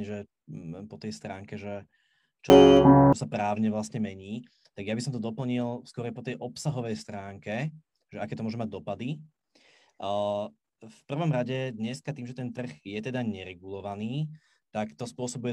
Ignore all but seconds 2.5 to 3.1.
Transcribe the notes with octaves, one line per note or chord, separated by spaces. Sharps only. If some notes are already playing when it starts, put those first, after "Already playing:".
Already playing: C#2 C#3 F#3
C#3